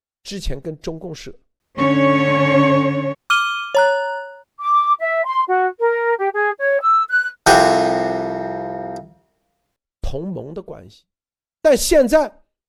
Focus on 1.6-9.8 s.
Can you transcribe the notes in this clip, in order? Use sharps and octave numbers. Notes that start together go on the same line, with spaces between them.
D3 C#4 C#5
D6 F6 D#7 G7
C#5 A#5 F#6
D6
E5
C6
F#4
A#4
G4
G#4
C#5
E6
F#6
C2 F2 C4 G4 F#5 G#5